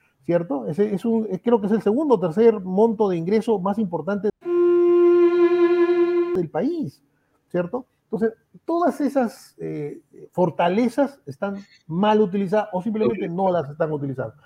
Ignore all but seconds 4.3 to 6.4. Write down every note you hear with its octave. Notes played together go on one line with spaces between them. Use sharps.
F4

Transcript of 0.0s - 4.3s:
¿cierto? Ese es un, creo que es el segundo o tercer monto de ingreso más importante